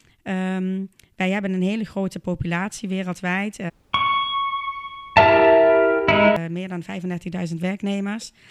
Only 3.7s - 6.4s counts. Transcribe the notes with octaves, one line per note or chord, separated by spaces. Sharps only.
C#6
E4 G4 A#4 E5 A5
G#3 D#4 E4